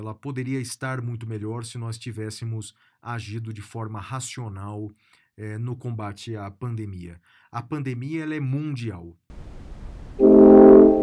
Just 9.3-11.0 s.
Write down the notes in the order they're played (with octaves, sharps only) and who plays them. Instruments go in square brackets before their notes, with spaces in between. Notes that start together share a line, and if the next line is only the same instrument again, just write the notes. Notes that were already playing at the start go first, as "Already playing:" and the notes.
[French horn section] A3 C4 D#4 G4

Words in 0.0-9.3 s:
Ela poderia estar muito melhor se nós tivéssemos agido de forma racional é, no combate à pandemia. A pandemia ela é mundial.